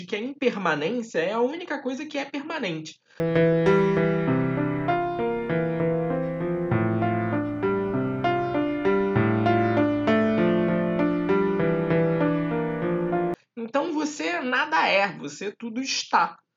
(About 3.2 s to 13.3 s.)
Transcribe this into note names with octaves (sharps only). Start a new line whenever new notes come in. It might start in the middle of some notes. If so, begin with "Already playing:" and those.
Already playing: E3
E3
G3
E3
C3
D4
F4
A#3
E3
E3
C4
F3
A2
F4
D4
G3
C3
F4
D4
G3
A2
F4
D4
A3
F3
F3
D4
G3
E3
E3
D4
A#3
F3
F4